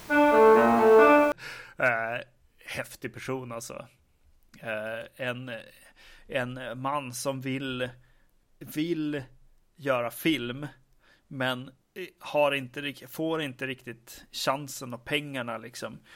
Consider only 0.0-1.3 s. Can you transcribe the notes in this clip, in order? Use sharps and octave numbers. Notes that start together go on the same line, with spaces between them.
D4
A3
A#2
A3
D4